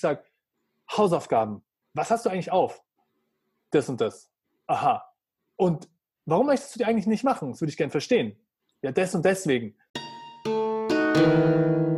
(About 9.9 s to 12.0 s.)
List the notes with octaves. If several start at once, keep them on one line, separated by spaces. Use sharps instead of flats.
A#5
A3
D#4 F#4
D#3 E3